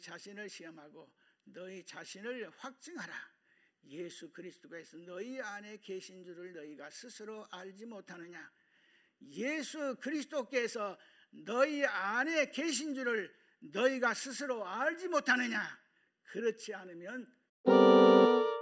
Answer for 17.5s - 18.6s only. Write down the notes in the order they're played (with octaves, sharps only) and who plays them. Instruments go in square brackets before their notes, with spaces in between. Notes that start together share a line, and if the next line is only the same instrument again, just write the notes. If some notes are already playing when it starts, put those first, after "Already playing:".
[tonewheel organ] G3 C4 [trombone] B3 [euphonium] A4 [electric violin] A#4 D5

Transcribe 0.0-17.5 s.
자신을 시험하고 너희 자신을 확증하라. 예수 그리스도가 있어 너희 안에 계신 줄을 너희가 스스로 알지 못하느냐. 예수 그리스도께서 너희 안에 계신 줄을 너희가 스스로 알지 못하느냐? 그렇지 않으면